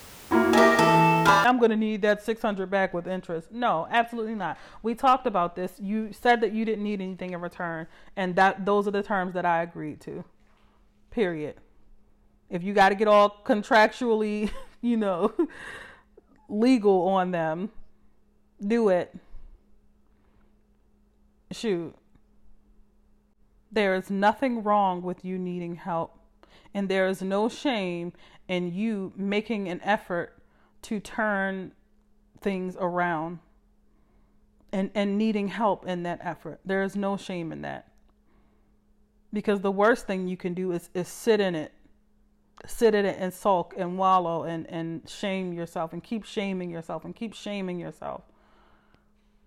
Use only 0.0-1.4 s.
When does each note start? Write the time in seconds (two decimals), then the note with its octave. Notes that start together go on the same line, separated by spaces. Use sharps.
0.31 A#3 E4 F#4
0.53 G4 A#4 D#5 E5 G#5
0.79 E3 A4
1.26 C5 D5 G#5 B5 F6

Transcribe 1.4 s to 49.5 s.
I'm going to need that 600 back with interest. No, absolutely not. We talked about this. You said that you didn't need anything in return, and that those are the terms that I agreed to. Period. If you got to get all contractually, you know, legal on them, do it. Shoot. There is nothing wrong with you needing help and there is no shame in you making an effort to turn things around and, and needing help in that effort. There is no shame in that. Because the worst thing you can do is, is sit in it, sit in it and sulk and wallow and, and shame yourself and keep shaming yourself and keep shaming yourself.